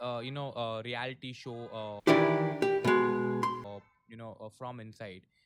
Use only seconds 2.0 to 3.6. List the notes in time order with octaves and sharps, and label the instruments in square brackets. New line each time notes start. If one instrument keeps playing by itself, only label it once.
[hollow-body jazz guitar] D#3 E3 D4 E4 G4
G4
B2 G#3
C6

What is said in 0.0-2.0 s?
you know reality show